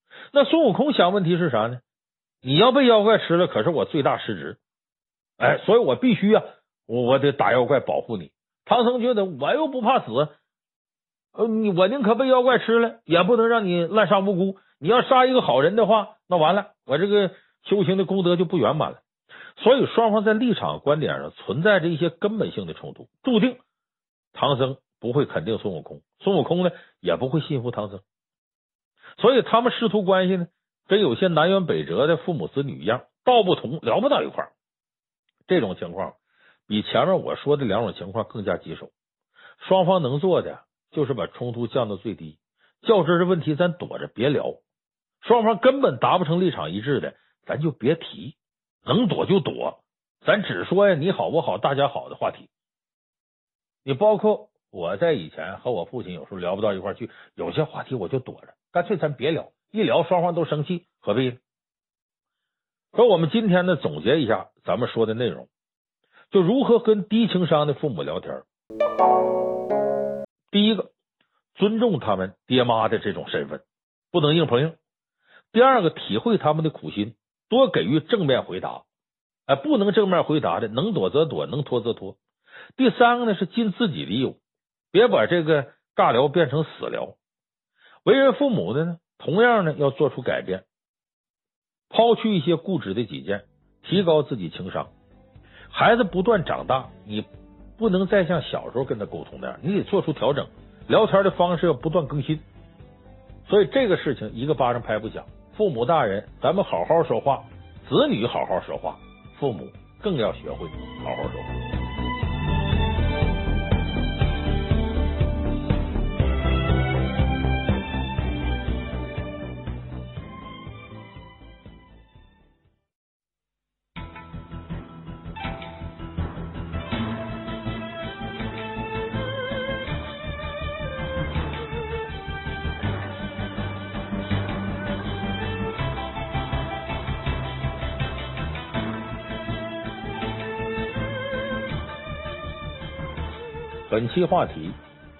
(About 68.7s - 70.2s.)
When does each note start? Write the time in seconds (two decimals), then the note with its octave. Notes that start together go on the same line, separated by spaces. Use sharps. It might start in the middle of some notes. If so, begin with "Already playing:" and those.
Already playing: A2
68.80 D5
68.99 B2 F#3 A3 C#5
69.70 C#3 G#3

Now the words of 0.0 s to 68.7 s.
那孙悟空想问题是啥呢？你要被妖怪吃了，可是我最大失职，哎，所以我必须啊，我我得打妖怪保护你。唐僧觉得我又不怕死，呃，你我宁可被妖怪吃了，也不能让你滥杀无辜。你要杀一个好人的话，那完了，我这个。修行的功德就不圆满了，所以双方在立场观点上存在着一些根本性的冲突，注定唐僧不会肯定孙悟空，孙悟空呢也不会信服唐僧，所以他们师徒关系呢，跟有些南辕北辙的父母子女一样，道不同，聊不到一块儿。这种情况比前面我说的两种情况更加棘手。双方能做的就是把冲突降到最低，较真的问题咱躲着别聊，双方根本达不成立场一致的。咱就别提，能躲就躲，咱只说呀，你好我好大家好的话题。你包括我在以前和我父亲有时候聊不到一块去，有些话题我就躲着，干脆咱别聊，一聊双方都生气，何必呢？说我们今天呢，总结一下咱们说的内容，就如何跟低情商的父母聊天。